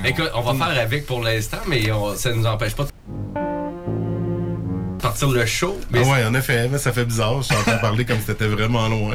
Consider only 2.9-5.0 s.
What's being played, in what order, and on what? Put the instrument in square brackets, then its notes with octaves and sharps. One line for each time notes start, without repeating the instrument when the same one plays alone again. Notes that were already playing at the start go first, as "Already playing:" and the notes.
[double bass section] G1 G#2
[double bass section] F3 [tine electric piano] D4
[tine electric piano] A1
[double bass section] F#2